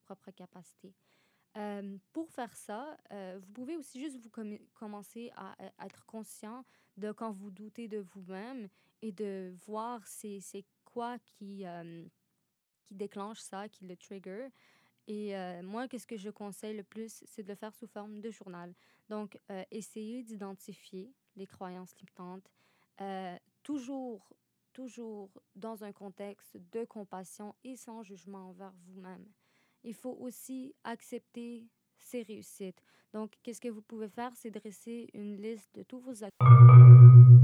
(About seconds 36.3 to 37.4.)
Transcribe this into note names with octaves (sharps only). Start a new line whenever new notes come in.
B2
A#2
B2
A#2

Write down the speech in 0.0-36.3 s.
propres capacités. Euh, pour faire ça, euh, vous pouvez aussi juste vous commencer à, être conscient de quand vous doutez de vous-même et de voir c'est quoi qui, qui déclenche ça, qui le trigger. Et moi, qu'est-ce que je conseille le plus, c'est de le faire sous forme de journal. Donc, essayez d'identifier les croyances limitantes, toujours, toujours dans un contexte de compassion et sans jugement envers vous-même il faut aussi accepter ses réussites. Donc, qu'est-ce que vous pouvez faire? C'est dresser une liste de tous vos,